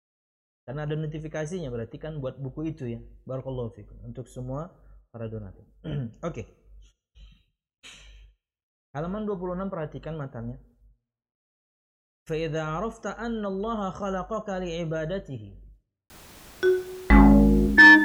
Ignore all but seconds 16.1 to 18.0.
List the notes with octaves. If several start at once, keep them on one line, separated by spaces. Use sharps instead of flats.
F#4
G#1 G#3 C#4
D#4 A6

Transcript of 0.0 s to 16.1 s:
karena ada notifikasinya berarti kan buat buku itu ya barakallahu fikum untuk semua para donatur. Oke. Okay. Halaman 26 perhatikan matanya. فإذا عرفت أن الله خلقك لعبادته